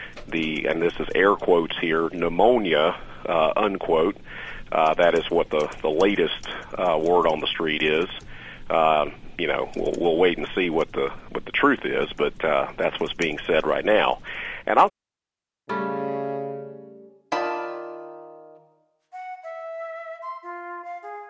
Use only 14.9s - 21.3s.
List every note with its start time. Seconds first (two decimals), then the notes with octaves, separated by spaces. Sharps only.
15.69 C#3 G3 A3 C#4
17.32 D#3 F4 D5 A5 B5
19.13 F#5
19.43 E5
20.22 C6
20.43 F4
20.85 F5
21.02 G#4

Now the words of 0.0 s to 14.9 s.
the and this is air quotes here pneumonia uh, unquote. Uh, that is what the the latest uh, word on the street is. Uh, you know, we'll, we'll wait and see what the what the truth is, but uh, that's what's being said right now. And I'll